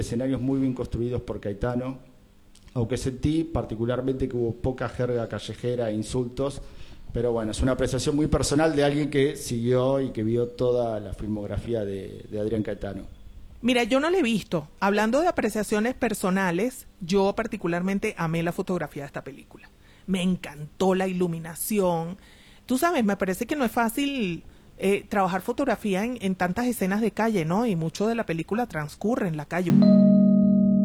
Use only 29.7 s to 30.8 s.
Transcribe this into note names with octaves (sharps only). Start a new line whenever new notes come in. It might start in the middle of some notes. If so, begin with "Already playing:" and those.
Already playing: D3 G3 A#3
D#5